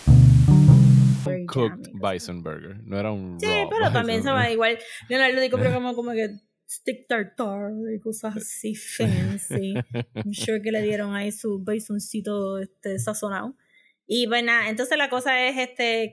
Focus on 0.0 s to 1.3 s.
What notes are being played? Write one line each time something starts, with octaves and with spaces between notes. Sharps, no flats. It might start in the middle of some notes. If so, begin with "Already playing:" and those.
D2 B2
D3 F#3
C3 D#3 F#3 G3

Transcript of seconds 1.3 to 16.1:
un cooked bison burger, no era un Sí, pero también se va igual. Leonardo DiCaprio como, como que stick tartar y cosas así fancy. I'm sure que le dieron ahí su basoncito este, sazonado. Y bueno, entonces la cosa es este